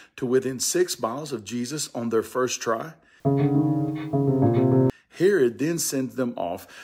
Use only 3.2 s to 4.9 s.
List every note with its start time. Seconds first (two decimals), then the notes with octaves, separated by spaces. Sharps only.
3.25 C#3
3.40 D3
3.55 D#3
4.13 C#3
4.27 C3
4.42 A#2
4.56 C3
4.72 C3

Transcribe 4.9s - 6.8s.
Herod then sends them off